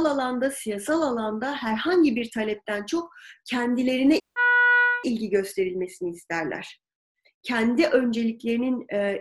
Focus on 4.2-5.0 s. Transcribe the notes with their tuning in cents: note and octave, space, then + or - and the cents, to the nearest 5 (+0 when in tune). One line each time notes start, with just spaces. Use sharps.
B4 -20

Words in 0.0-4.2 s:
alanda, siyasal alanda herhangi bir talepten çok kendilerine